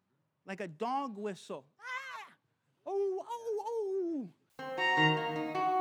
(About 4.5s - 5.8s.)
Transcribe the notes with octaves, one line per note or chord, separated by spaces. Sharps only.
C4
F#4 A#5
D#3
A#3
D#4
F#4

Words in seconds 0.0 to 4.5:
like a dog whistle. Ah! Oh, oh, oh.